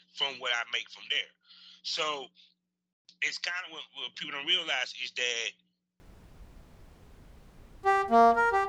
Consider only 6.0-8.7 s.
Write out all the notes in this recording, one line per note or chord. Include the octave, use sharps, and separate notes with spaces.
G4
A#3
A#4
G4